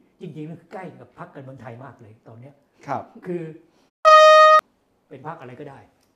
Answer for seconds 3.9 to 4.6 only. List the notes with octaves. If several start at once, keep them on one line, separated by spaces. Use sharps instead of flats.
D#5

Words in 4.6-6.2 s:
เป็นพรรคอะไรก็ได้